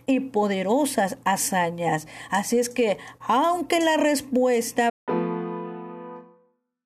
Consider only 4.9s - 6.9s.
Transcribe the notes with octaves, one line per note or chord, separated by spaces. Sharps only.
F3 A3 B3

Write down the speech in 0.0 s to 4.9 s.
y poderosas hazañas. Así es que aunque la respuesta